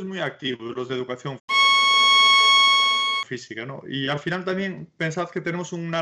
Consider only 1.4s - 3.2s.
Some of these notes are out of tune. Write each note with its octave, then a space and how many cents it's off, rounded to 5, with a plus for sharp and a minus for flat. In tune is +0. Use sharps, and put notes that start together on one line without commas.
C#6 -10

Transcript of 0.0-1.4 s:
muy activos, los de educación